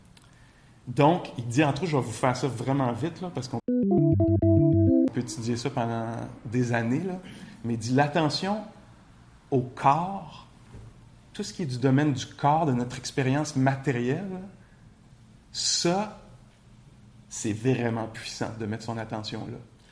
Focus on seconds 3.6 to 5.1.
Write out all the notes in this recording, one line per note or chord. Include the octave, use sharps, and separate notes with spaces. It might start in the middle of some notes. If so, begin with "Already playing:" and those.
B3
G3
F4
D3 E4
G2
E4
G2
G2 E4
D3
G2
C4